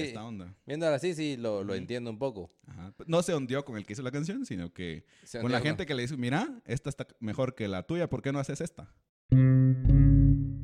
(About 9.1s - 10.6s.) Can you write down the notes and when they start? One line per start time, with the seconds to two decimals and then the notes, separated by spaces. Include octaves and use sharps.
9.32 C3
9.85 G#1 C#3